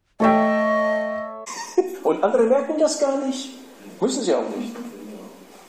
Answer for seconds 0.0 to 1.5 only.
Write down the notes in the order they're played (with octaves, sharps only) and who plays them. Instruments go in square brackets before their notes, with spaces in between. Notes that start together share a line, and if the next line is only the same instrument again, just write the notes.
[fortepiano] A3 G5 [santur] A4 C#5 E5 [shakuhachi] D#5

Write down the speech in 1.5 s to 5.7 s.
Und andere merken das gar nicht. Müssen sie auch nicht.